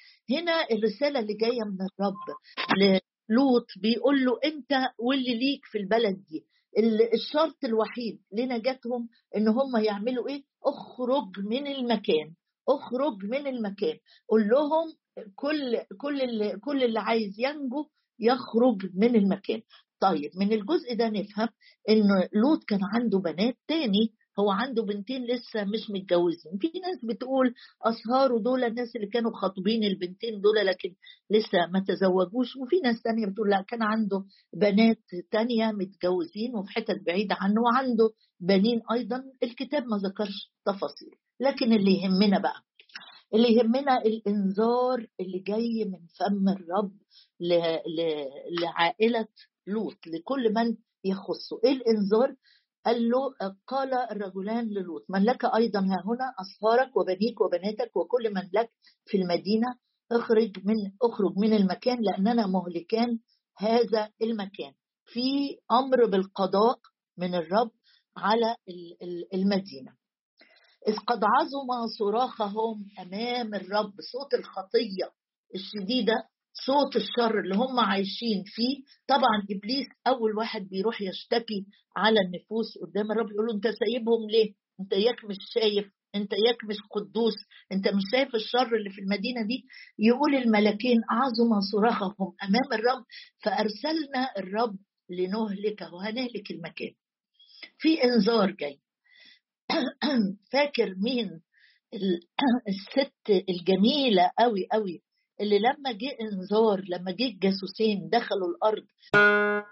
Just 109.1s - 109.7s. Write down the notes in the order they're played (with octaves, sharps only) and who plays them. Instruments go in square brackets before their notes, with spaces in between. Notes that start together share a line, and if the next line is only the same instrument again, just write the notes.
[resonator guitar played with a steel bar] G#3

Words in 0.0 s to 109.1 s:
هنا الرسالة اللي جاية من الرب لوط بيقول له انت واللي ليك في البلد دي. الشرط الوحيد لنجاتهم ان هم يعملوا إيه؟ اخرج من المكان اخرج من المكان. قول لهم كل كل اللي كل اللي عايز ينجو يخرج من المكان. طيب من الجزء ده نفهم ان لوط كان عنده بنات تاني هو عنده بنتين لسه مش متجوزين. في ناس بتقول أصهاره دول الناس اللي كانوا خاطبين البنتين دول لكن لسه ما تزوجوش. وفي ناس تانية بتقول لا كان عنده بنات تانية متجوزين وفي حتت بعيدة عنه وعنده بنين أيضا. الكتاب ما ذكرش تفاصيل لكن اللي يهمنا بقى اللي يهمنا الإنذار اللي جاي من فم الرب لعائلة لوط لكل من يخصه. إيه الإنذار؟ قال له قال الرجلان للوط من لك أيضا ها هنا اصهارك وبنيك وبناتك وكل من لك في المدينة اخرج من اخرج من المكان لأننا مهلكان هذا المكان في أمر بالقضاء من الرب على المدينة. إذ قد عظم صراخهم أمام الرب صوت الخطية الشديدة صوت الشر اللي هم عايشين فيه. طبعا إبليس أول واحد بيروح يشتكي على النفوس قدام الرب يقول له أنت سايبهم ليه؟ أنت إياك مش شايف أنت إياك مش قدوس أنت مش شايف الشر اللي في المدينة دي؟ يقول الملكين عظم صراخهم أمام الرب فأرسلنا الرب لنهلكه وهنهلك المكان. في إنذار جاي. فاكر مين الست الجميلة قوي قوي اللي لما جه انذار لما جه الجاسوسين دخلوا الأرض